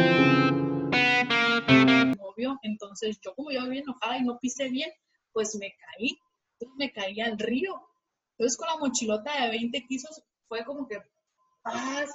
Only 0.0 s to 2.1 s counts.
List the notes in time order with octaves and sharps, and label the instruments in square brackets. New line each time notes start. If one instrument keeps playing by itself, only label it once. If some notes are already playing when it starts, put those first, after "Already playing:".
Already playing: [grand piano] D3 E3 F3 [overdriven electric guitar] C4
[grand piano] C#3
[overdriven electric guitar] B3
A#3
[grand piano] C3 [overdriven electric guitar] A3
[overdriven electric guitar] A#3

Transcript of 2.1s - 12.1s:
movió. Entonces, yo como yo bien enojada y no pisé bien, pues me caí. Entonces, me caí al río. Entonces, con la mochilota de 20 kilos, fue como que paz